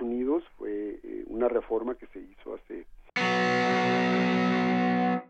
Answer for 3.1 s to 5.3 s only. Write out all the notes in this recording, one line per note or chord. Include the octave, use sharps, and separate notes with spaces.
F#3 B3